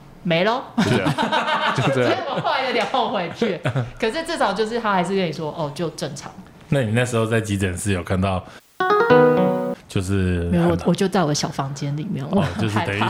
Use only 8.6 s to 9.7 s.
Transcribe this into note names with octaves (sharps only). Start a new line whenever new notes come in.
F#4
G#4
A#4
D#3 B3 B4
F#3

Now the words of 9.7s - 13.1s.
就是没有，我我就在我的小房间里面，我哦，就是等于。